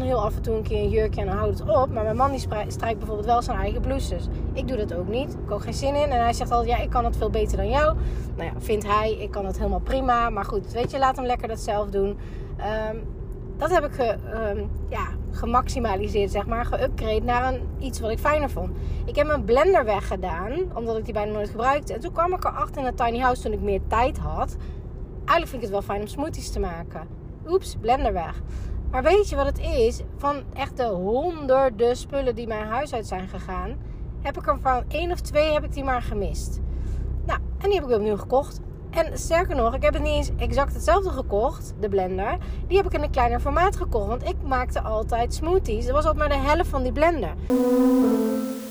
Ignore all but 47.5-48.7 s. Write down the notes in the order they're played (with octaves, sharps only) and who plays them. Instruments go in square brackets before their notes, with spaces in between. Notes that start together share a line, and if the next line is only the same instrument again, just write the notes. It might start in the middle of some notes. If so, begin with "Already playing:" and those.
Already playing: [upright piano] B3 [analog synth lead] C4
[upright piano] A3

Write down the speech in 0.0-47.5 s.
Heel af en toe een keer een jurkje en dan houdt het op. Maar mijn man die strijkt bijvoorbeeld wel zijn eigen blouses. Ik doe dat ook niet. Ik heb geen zin in. En hij zegt altijd, ja, ik kan het veel beter dan jou. Nou ja, vindt hij. Ik kan het helemaal prima. Maar goed, weet je, laat hem lekker dat zelf doen. Um, dat heb ik ge, um, ja, gemaximaliseerd, zeg maar. Geupgrade naar een, iets wat ik fijner vond. Ik heb mijn blender weggedaan. Omdat ik die bijna nooit gebruikte. En toen kwam ik erachter in het tiny house toen ik meer tijd had. Eigenlijk vind ik het wel fijn om smoothies te maken oeps, blender weg. Maar weet je wat het is? Van echt de honderden spullen die mijn huis uit zijn gegaan, heb ik er van één of twee heb ik die maar gemist. Nou, en die heb ik opnieuw gekocht. En sterker nog, ik heb het niet eens exact hetzelfde gekocht, de blender. Die heb ik in een kleiner formaat gekocht. Want ik maakte altijd smoothies. Dat was altijd maar de helft van die blender.